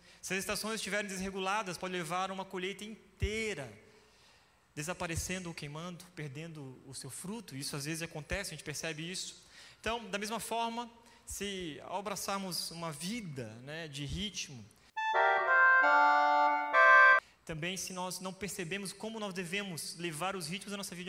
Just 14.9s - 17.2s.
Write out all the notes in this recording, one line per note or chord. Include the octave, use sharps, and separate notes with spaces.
A5
F#4 G4 A#4 D5 E5
C5 F5
D4 F5 F#5 F6
C5 D5 E5 C#6 D6